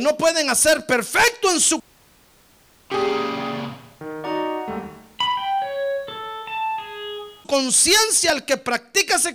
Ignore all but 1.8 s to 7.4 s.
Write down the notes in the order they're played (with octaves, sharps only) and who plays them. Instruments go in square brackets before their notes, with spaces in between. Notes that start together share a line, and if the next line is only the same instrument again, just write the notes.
[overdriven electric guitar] A#2 C#3 [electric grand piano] G4 G#4
[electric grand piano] D#3
[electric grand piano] D#4 F#4 D5 [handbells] F#5 A#5
[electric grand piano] D#2 G3 A3
[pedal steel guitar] B5
G5
C#5
A4
A5
G#4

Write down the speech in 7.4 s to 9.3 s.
conciencia al que practica ese